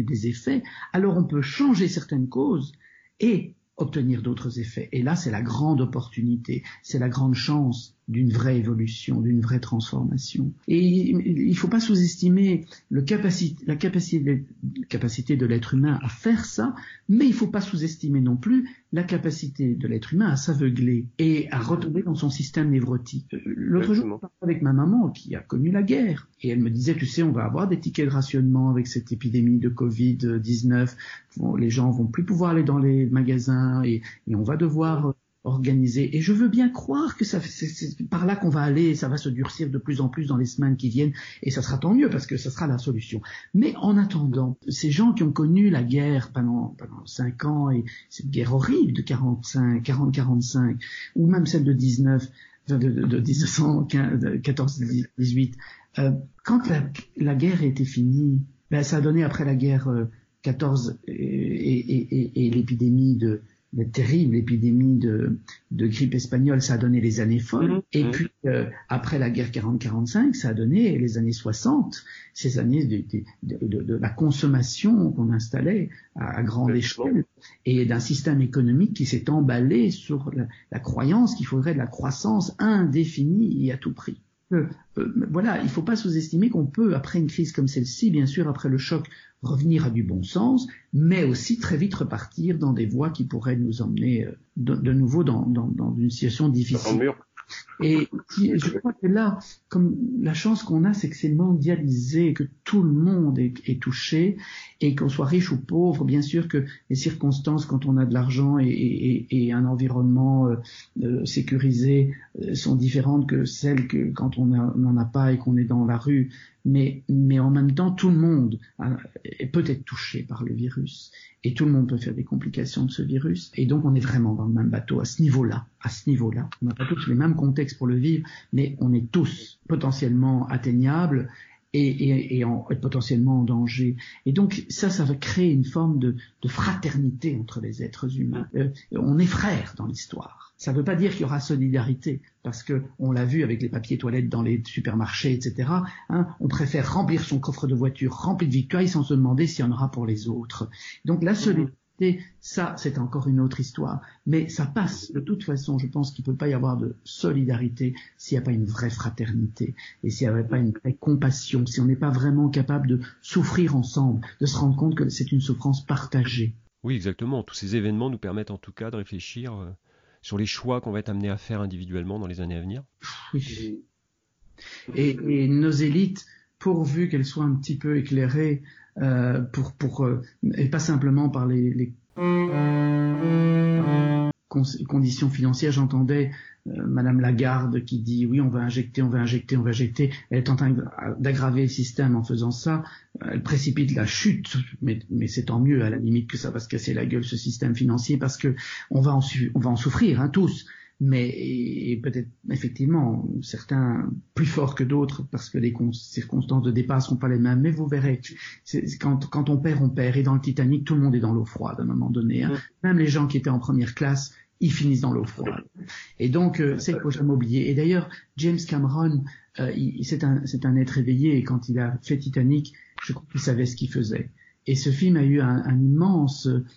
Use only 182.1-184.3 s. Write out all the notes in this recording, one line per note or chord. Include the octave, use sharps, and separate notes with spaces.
F3
D3
E3
D3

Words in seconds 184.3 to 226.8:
conditions financières. J'entendais euh, Madame Lagarde qui dit oui, on va injecter, on va injecter, on va injecter. Elle est en train d'aggraver le système en faisant ça. Elle précipite la chute, mais, mais c'est tant mieux à la limite que ça va se casser la gueule ce système financier parce que on va en, on va en souffrir hein, tous mais peut-être effectivement certains plus forts que d'autres parce que les circonstances de départ sont pas les mêmes. Mais vous verrez, quand, quand on perd, on perd. Et dans le Titanic, tout le monde est dans l'eau froide à un moment donné. Hein. Même les gens qui étaient en première classe, ils finissent dans l'eau froide. Et donc, euh, c'est qu'il faut jamais oublier. Et d'ailleurs, James Cameron, euh, c'est un, un être éveillé. Et quand il a fait Titanic, je crois qu'il savait ce qu'il faisait. Et ce film a eu un, un immense